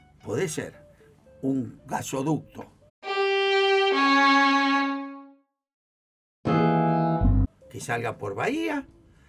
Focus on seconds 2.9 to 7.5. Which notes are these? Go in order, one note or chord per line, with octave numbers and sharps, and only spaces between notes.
G4
C#4
D#2 E3 G#4
G1 C4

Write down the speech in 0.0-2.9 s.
Podés ser un gasoducto